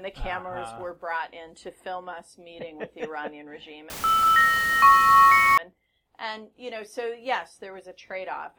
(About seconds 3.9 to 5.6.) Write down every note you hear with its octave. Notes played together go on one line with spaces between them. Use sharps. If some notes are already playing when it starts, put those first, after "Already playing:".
E6
E6
A#6
C#6
C#7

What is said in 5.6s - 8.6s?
And and you know, so yes, there was a trade-off.